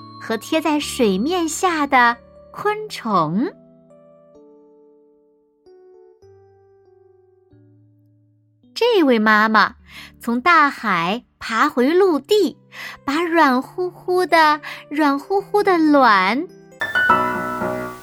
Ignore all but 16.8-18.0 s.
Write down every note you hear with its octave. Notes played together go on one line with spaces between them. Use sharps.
A6
F#6
B1 B5 E6
B1
B1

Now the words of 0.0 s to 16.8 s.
和贴在水面下的昆虫。这位妈妈从大海。爬回陆地，把软乎乎的、软乎乎的卵